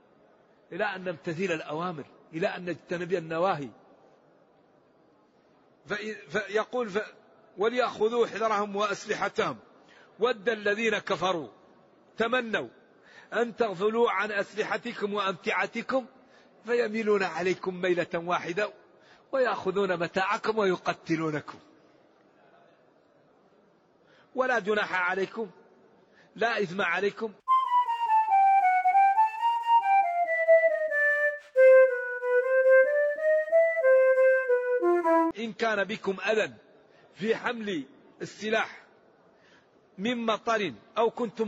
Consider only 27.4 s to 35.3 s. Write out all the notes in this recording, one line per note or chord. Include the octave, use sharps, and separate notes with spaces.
C6
B5
A#5
A5
G5
F#5
F#5
G5
A5
A#5
A#5
G5
F5
E5
E5
D#5
D5
C5
B4
B4
C5
C5
D5
D#5
E5
C5
C5
B4
F4
E4